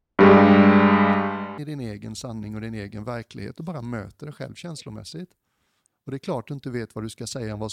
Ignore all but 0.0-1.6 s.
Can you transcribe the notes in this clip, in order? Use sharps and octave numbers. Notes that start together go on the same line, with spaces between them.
G2 G3 G#3